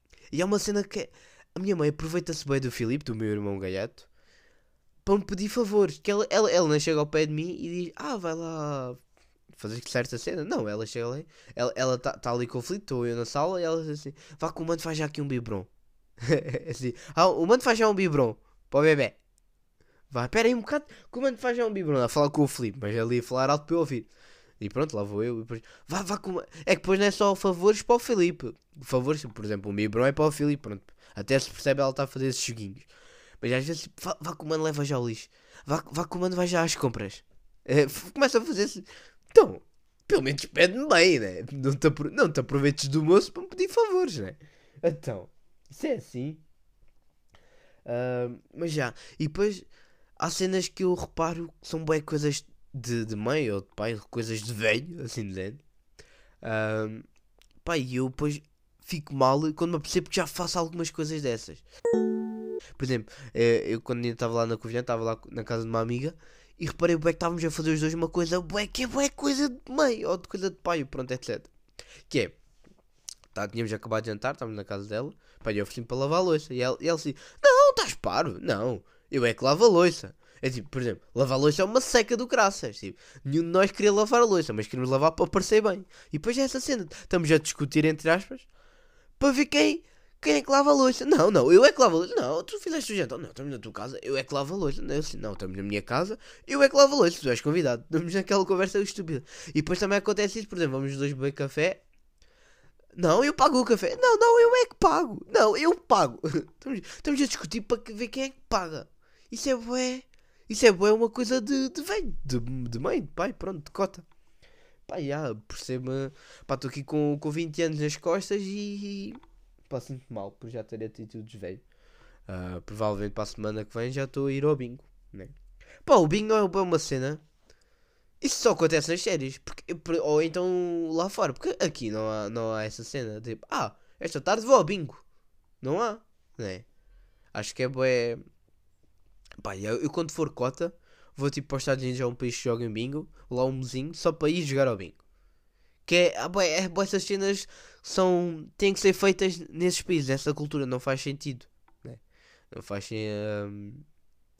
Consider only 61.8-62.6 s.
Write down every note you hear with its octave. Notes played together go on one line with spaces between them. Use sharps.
A#4
A3 F#4 A4